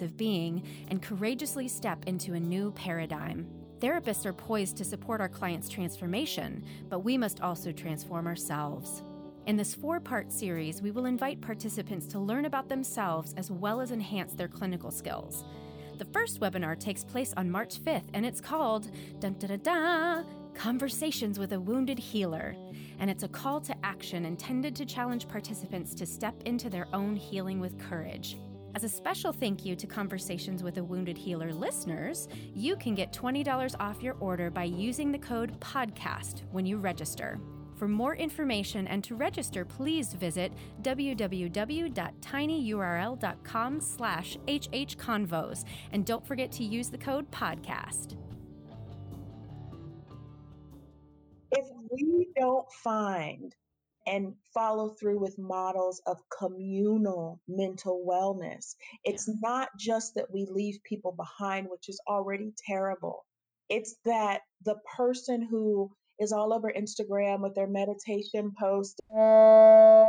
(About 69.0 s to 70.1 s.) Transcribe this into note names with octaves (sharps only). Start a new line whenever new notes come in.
A3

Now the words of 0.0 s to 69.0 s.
of being and courageously step into a new paradigm. Therapists are poised to support our clients' transformation, but we must also transform ourselves. In this four part series, we will invite participants to learn about themselves as well as enhance their clinical skills. The first webinar takes place on March 5th, and it's called Dun Da Da Da Conversations with a Wounded Healer. And it's a call to action intended to challenge participants to step into their own healing with courage. As a special thank you to Conversations with a Wounded Healer listeners, you can get $20 off your order by using the code PODCAST when you register. For more information and to register, please visit www.tinyurl.com slash hhconvos. And don't forget to use the code PODCAST. If we don't find and follow through with models of communal mental wellness. It's not just that we leave people behind, which is already terrible. It's that the person who is all over Instagram with their meditation post